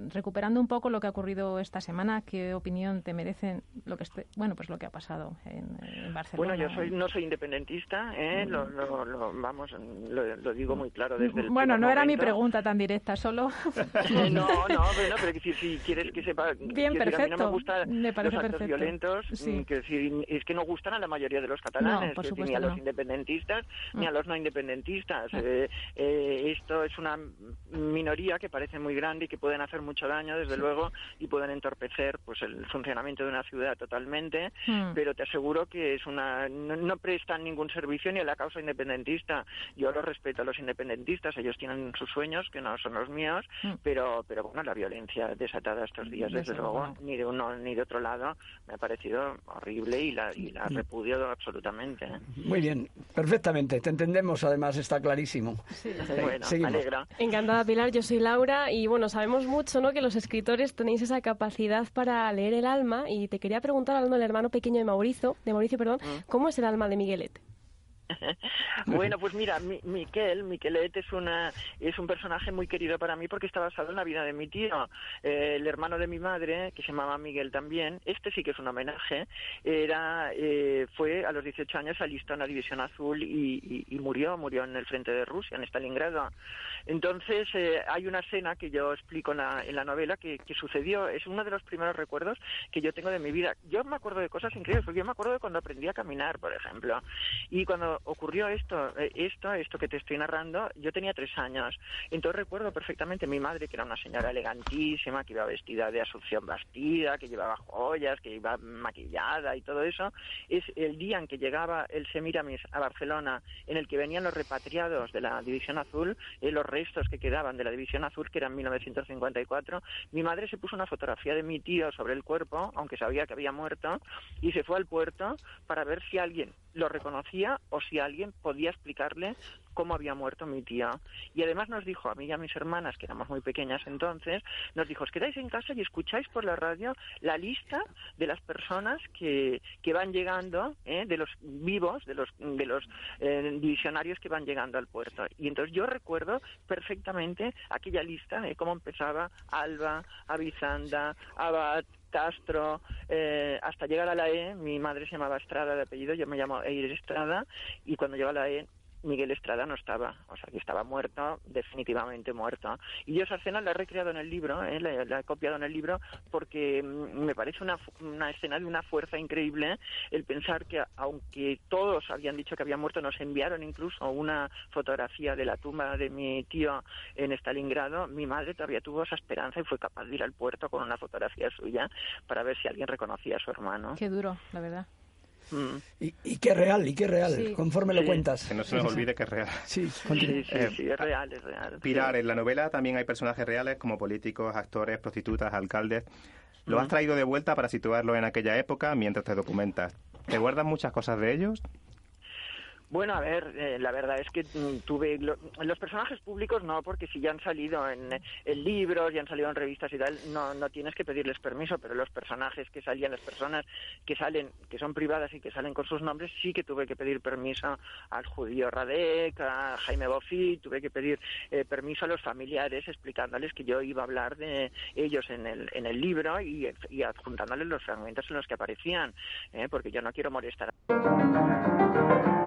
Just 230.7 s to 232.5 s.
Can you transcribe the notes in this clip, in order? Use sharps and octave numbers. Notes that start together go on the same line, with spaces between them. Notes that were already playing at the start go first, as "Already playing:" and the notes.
G1 A#3
G2 D#3 A#3
F1 C#4
D#2 D#3 D#4
G#1
G2 F3
F1 G4
D#2 D#3 A#4
A#1 C5
F3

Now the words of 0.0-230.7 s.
recuperando un poco lo que ha ocurrido esta semana, ¿qué opinión te merecen lo que bueno pues lo que ha pasado en, Barcelona? Bueno, yo soy, no soy independentista, ¿eh? lo, vamos, lo, digo muy claro desde el Bueno, no era mi pregunta tan directa, solo. no, no, pero, pero si, si, quieres que sepa, bien, perfecto. a mí no me gustan los actos violentos, mm, que es que no gustan a la mayoría de los catalanes, ni a los independentistas ni a mm. los no independentistas. Eh, esto es una minoría que parece muy muy grande y que pueden hacer mucho daño, desde luego, y pueden entorpecer pues el funcionamiento de una ciudad totalmente, hmm. pero te aseguro que es una no, prestan ningún servicio ni a la causa independentista. Yo lo respeto a los independentistas, ellos tienen sus sueños que no son los míos, hmm. pero pero bueno, la violencia desatada estos días, desde, luego, ni de uno ni de otro lado, me ha parecido horrible y la, y la repudio absolutamente. Muy bien, perfectamente, te entendemos, además está clarísimo. bueno, me alegra. Encantada, Pilar, yo soy Laura y bueno, sabemos mucho ¿no? que los escritores tenéis esa capacidad para leer el alma y te quería preguntar, hablando del hermano pequeño de Mauricio, de Mauricio perdón, mm. ¿cómo es el alma de Miguelet? bueno, pues mira, Miquel, Miquelet es una es un personaje muy querido para mí porque está basado en la vida de mi tío, eh, el hermano de mi madre, que se llamaba Miguel también. Este sí que es un homenaje. Era eh, fue a los 18 años alistó en la División Azul y, murió, murió en el frente de Rusia, en Stalingrado. Entonces eh, hay una escena que yo explico en la, novela que, que, sucedió. Es uno de los primeros recuerdos que yo tengo de mi vida. Yo me acuerdo de cosas increíbles, porque yo me acuerdo de cuando aprendí a caminar, por ejemplo, y cuando ocurrió esto, eh, esto, esto que te estoy narrando, yo tenía tres años. Entonces recuerdo perfectamente mi madre, que era una señora elegantísima, que iba vestida de Asunción Bastida, que llevaba joyas, que iba maquillada y todo eso. Es el día en que llegaba el Semiramis a Barcelona, en el que venían los repatriados de la División Azul, eh, los restos que quedaban de la División Azul, que eran 1954. Mi madre se puso una fotografía de mi tío sobre el cuerpo, aunque sabía que había muerto, y se fue al puerto para ver si alguien lo reconocía o si alguien podía explicarle cómo había muerto mi tía. Y además nos dijo, a mí y a mis hermanas, que éramos muy pequeñas entonces, nos dijo, os quedáis en casa y escucháis por la radio la lista de las personas que, que van llegando, ¿eh? de los vivos, de los, de los eh, que van llegando al puerto. Y entonces yo recuerdo perfectamente aquella lista, ¿eh? cómo empezaba Alba, Avizanda, Abad, Castro, eh, hasta llegar a la E, mi madre se llamaba Estrada de apellido, yo me llamo Eir Estrada, y cuando llegó a la E Miguel Estrada no estaba, o sea que estaba muerto, definitivamente muerto. Y esa escena la he recreado en el libro, ¿eh? la, he copiado en el libro, porque mm, me parece una, una escena de una fuerza increíble el pensar que aunque todos habían dicho que había muerto, nos enviaron incluso una fotografía de la tumba de mi tío en Stalingrado, mi madre todavía tuvo esa esperanza y fue capaz de ir al puerto con una fotografía suya para ver si alguien reconocía a su hermano. Qué duro, la verdad. Mm. Y, y, qué real, y qué real, conforme lo cuentas. Que no se nos olvide que es real. Sí, sí, eh, sí, es real, es real. Pilar, en la novela también hay personajes reales como políticos, actores, prostitutas, alcaldes. Lo has mm. traído de vuelta para situarlo en aquella época mientras te documentas. ¿Te guardas muchas cosas de ellos? Bueno, a ver, eh, la verdad es que mm, tuve los personajes públicos no, porque si ya han salido en, libros, ya han salido en revistas y tal, no, no tienes que pedirles permiso, pero los personajes que salían, las personas que salen, que son privadas y que salen con sus nombres, sí que tuve que pedir permiso al judío Radek, a Jaime Bofi, tuve que pedir eh, permiso a los familiares explicándoles que yo iba a hablar de ellos en el, en el libro y, adjuntándoles los fragmentos en los que aparecían, eh, porque yo no quiero molestar